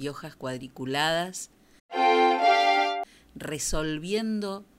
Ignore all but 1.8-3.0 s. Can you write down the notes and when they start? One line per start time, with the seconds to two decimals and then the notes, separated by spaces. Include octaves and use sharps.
1.93 C4 F4 A4 G5
2.40 D4 G4 F5